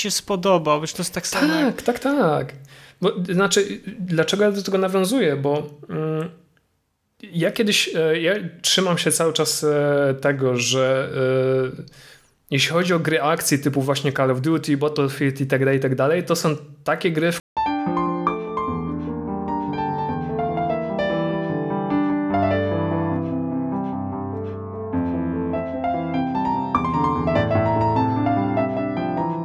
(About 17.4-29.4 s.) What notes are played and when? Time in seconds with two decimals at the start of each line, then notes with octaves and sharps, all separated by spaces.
17.57 A5
17.66 D4 G5
17.86 F3
17.97 C6
18.06 F3
18.27 A3 D6
18.47 A3
18.57 C6
18.67 E2
18.87 D4
19.07 A#3
19.27 G3
19.48 D4 A#5
19.68 D3
19.73 G5
19.78 A5
19.88 D3
19.98 A5
20.09 E2 G5
20.29 A3
20.39 F5
20.48 E3
20.57 F5
20.69 A#3 E5
20.89 G3
20.99 D5
21.09 E3
21.29 G3
21.49 D3
21.70 G3
21.90 D4
22.10 D4
22.30 G2 F5
22.43 E5
22.51 A3 D5
22.71 E3
22.91 E3
23.11 C3
23.31 C3
23.51 C3
23.72 G3
23.92 G2
24.12 G2
24.33 A3
24.52 A3
24.73 A3
24.93 F2
25.13 E3
25.33 A3
25.53 C4 E5
25.73 C4
25.84 F5
25.94 E3
26.14 C3 G5
26.34 G3 A5
26.45 A#5
26.54 C3
26.75 E2 D6
26.84 C6
26.94 D3 A#5
27.04 C6
27.15 E2
27.27 E5
27.35 A2 D5
27.51 E5
27.55 A2
27.66 A#5
27.76 A2
27.81 A#5
27.96 C3 A5
28.16 D4
28.26 F5
28.36 G3
28.57 C3 E5
28.77 D4 E5
28.97 F3 G5
29.17 E3 A#5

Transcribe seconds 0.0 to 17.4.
się spodobał. Wiesz, to jest tak samo. Tak, tak, tak. Bo, znaczy, dlaczego ja do tego nawiązuję? Bo. Mm, ja kiedyś, e, ja trzymam się cały czas e, tego, że jeśli chodzi o gry akcji typu właśnie Call of Duty, Battlefield i tak i tak dalej, to są takie gry, w